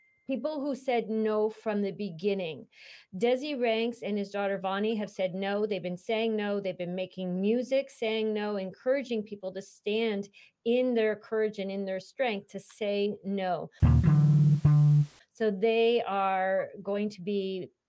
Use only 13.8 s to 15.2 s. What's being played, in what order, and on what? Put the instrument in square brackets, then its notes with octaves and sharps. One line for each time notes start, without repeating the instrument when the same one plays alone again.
[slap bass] D#2 A#2 C#3
D3 E3 F#3
D3